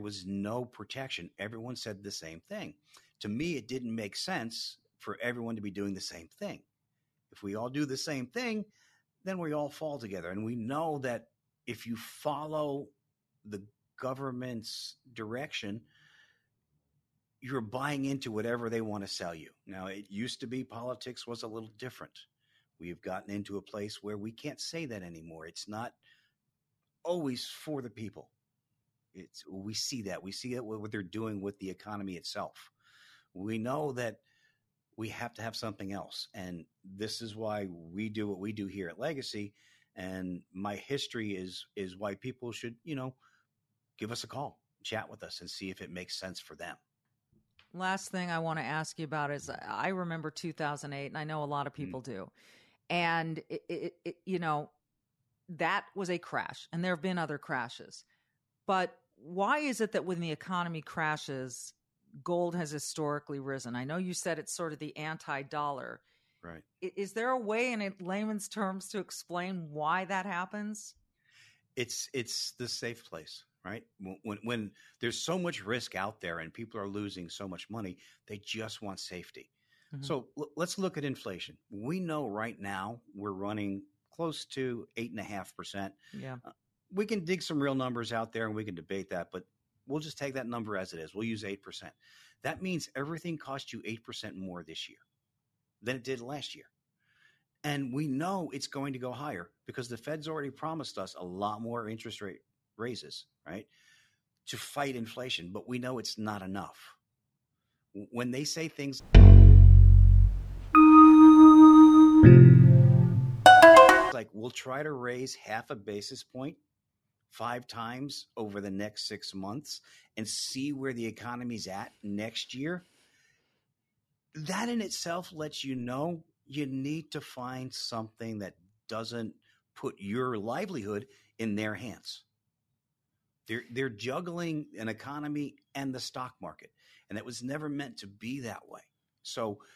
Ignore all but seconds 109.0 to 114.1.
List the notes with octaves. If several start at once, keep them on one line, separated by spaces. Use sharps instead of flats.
F#1
D#4 D#6
A2 C3 F3
F#5
E4
C5
F#4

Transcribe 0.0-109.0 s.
was no protection. Everyone said the same thing. To me, it didn't make sense for everyone to be doing the same thing. If we all do the same thing, then we all fall together. And we know that if you follow the government's direction, you're buying into whatever they want to sell you. Now, it used to be politics was a little different. We've gotten into a place where we can't say that anymore. It's not always for the people. It's we see that we see that what they're doing with the economy itself. We know that we have to have something else, and this is why we do what we do here at Legacy. And my history is is why people should you know give us a call, chat with us, and see if it makes sense for them. Last thing I want to ask you about is I remember 2008, and I know a lot of mm. people mm. do. And, it, it, it, you know, that was a crash, and there have been other crashes. But why is it that when the economy crashes, gold has historically risen? I know you said it's sort of the anti dollar. Right. Is there a way in layman's terms to explain why that happens? It's it's the safe place right? When, when there's so much risk out there and people are losing so much money, they just want safety. Mm-hmm. So l- let's look at inflation. We know right now we're running close to eight and a half percent. Yeah. Uh, we can dig some real numbers out there and we can debate that, but we'll just take that number as it is. We'll use 8%. That means everything cost you 8% more this year than it did last year. And we know it's going to go higher because the Fed's already promised us a lot more interest rate raises, right? To fight inflation, but we know it's not enough. When they say things